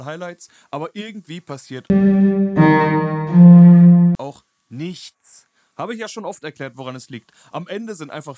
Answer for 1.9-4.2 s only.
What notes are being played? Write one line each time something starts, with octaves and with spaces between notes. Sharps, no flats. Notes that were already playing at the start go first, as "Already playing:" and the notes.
Already playing: G3
D#3
F3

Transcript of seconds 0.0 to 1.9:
Highlights, aber irgendwie passiert